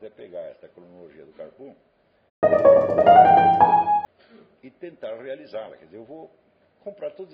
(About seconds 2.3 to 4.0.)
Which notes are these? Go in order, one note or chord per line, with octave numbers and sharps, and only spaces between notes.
D#5
D5
C#5
D5
D5
D#5
F5
F#5
G5
G5
G#5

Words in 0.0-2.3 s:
até pegar esta cronologia do Carpo